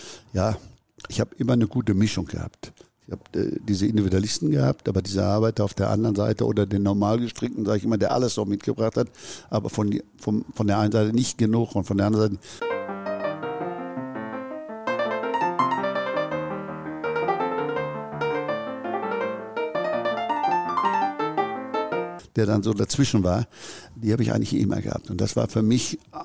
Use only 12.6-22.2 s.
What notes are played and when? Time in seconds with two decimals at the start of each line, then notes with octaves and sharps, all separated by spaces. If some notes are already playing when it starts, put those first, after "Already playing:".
12.61 A#4
12.70 G2 C5
12.88 G3
13.06 G2 D#5
13.20 D#5
13.24 D#3 D5
13.43 C2 A#4
13.60 F3
13.78 C4
13.96 C3
14.15 A2
14.33 C4
14.51 D#4
14.69 A3
14.87 A#2 C5
14.99 D5
15.05 A3
15.11 C5
15.23 C4 A#4
15.34 A#5
15.41 F3 A5
15.59 C3 C6
15.71 A#5
15.77 G3
15.83 D5
15.95 C4 D5
16.06 C5
16.13 D#3 D5
16.31 D#2 C5
16.50 G3
16.68 D#2
16.86 D#3
17.04 D#2 A#4
17.16 A#4
17.22 F3
17.28 G4
17.40 C4 A4
17.51 A4
17.58 D3 A#4
17.69 A#4
17.76 D2 C5
17.94 A3
18.12 D2
18.21 A#4
18.30 D3 C5
18.48 A2 D5
18.67 C4
18.84 A2 F4
18.93 G4
19.02 G3 A4
19.11 A#4
19.21 A2 C5
19.39 A3
19.57 D#4 A#4
19.74 F3 D5
19.84 D#5
19.93 A#2 D5
20.05 D5
20.11 A3
20.17 F5
20.29 D4 A#5
20.36 A5
20.43 G5
20.48 F3 A5
20.65 F2 D6
20.77 C6
20.83 G3 A#5
20.93 A5
21.02 D4 G5
21.19 D#3 A4
21.37 A2 G4
21.55 C4
21.74 D#4 A4
21.92 F3 A#4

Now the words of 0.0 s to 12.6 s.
ja, ich habe immer eine gute Mischung gehabt. Ich habe äh, diese Individualisten gehabt, aber diese Arbeiter auf der anderen Seite oder den Normalgestrickten, sage ich immer, der alles so mitgebracht hat, aber von, von, von der einen Seite nicht genug und von der anderen Seite,